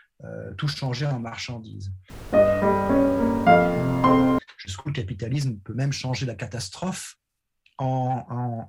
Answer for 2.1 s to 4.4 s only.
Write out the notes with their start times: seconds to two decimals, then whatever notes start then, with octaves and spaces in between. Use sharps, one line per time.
2.33 G2 D#5
2.62 G3
2.89 C#4
3.18 A#3
3.47 F2 F5
3.76 C3
4.04 C4 C6